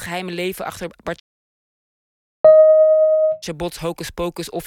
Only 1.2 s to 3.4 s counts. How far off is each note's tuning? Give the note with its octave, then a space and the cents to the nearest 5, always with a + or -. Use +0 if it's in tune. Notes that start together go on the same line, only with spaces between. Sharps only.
D#5 +10